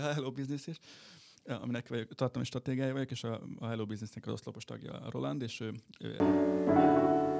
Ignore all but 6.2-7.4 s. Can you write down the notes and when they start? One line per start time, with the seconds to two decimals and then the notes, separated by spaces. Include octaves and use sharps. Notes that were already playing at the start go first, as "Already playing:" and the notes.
Already playing: F#2 F#3 A3 D4
6.67 F#2 D3 A3 E4
6.76 F#4
6.86 E4
6.97 F#4